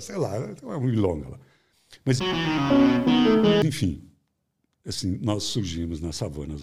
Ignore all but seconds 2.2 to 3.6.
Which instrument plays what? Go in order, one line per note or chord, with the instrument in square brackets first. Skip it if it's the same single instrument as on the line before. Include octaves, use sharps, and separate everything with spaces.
[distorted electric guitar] F#3
E3
D#3
C#3
[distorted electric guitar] B2 [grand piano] C#4
[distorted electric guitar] D#3 [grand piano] B3
[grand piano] A3
[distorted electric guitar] E3 [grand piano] G#3